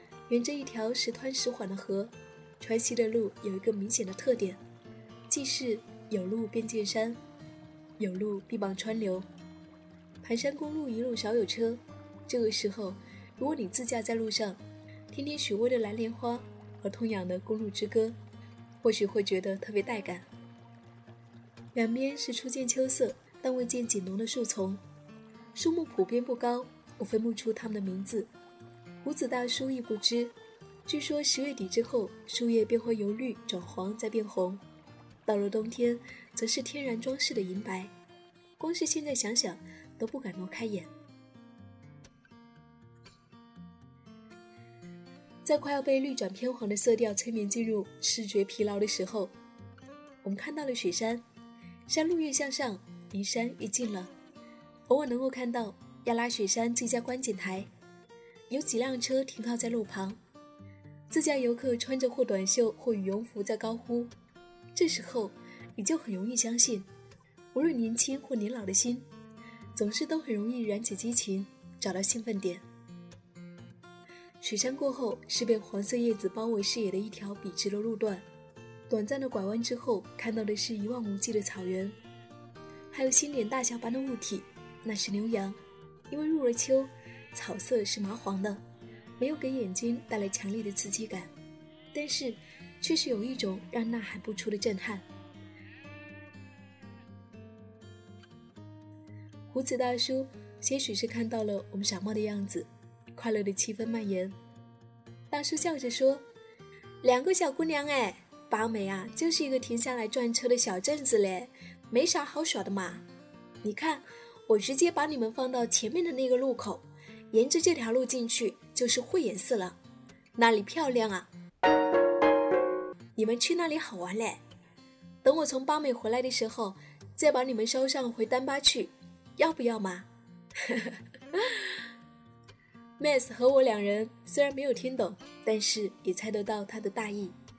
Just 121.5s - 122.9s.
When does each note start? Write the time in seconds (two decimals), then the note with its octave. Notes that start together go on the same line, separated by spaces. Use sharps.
121.63 D#4 A#4 C#5 F#5 A#5
121.92 F4 A#4 C#5
122.22 D#4 A#4 C#5 G#5 C6
122.51 F#4 C5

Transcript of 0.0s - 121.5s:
沿着一条时湍时缓的河，川西的路有一个明显的特点，即是有路便见山，有路必傍川流。盘山公路一路少有车，这个时候，如果你自驾在路上，听听许巍的《蓝莲花》。和通阳的公路之歌，或许会觉得特别带感。两边是初见秋色但未见锦浓的树丛，树木普遍不高，我分不出它们的名字。胡子大叔亦不知。据说十月底之后，树叶便会由绿转黄再变红，到了冬天，则是天然装饰的银白。光是现在想想，都不敢挪开眼。在快要被绿转偏黄的色调催眠进入视觉疲劳的时候，我们看到了雪山，山路越向上，离山越近了。偶尔能够看到亚拉雪山最佳观景台，有几辆车停靠在路旁，自驾游客穿着或短袖或羽绒服在高呼。这时候，你就很容易相信，无论年轻或年老的心，总是都很容易燃起激情，找到兴奋点。雪山过后是被黄色叶子包围视野的一条笔直的路段，短暂的拐弯之后，看到的是一望无际的草原，还有星点大小般的物体，那是牛羊。因为入了秋，草色是麻黄的，没有给眼睛带来强烈的刺激感，但是却是有一种让呐喊不出的震撼。胡子大叔些许是看到了我们傻帽的样子。快乐的气氛蔓延，大叔笑着说：“两个小姑娘哎，八美啊，就是一个停下来转车的小镇子嘞，没啥好耍的嘛。你看，我直接把你们放到前面的那个路口，沿着这条路进去就是慧眼寺了，那里漂亮啊，